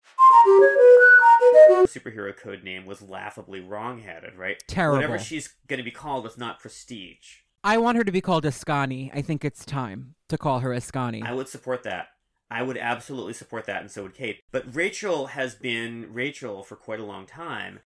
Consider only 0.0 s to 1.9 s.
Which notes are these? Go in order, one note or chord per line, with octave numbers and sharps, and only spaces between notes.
C6
A#5
G4
C#5
B4
F#6
A#5
B4
D#5
F#4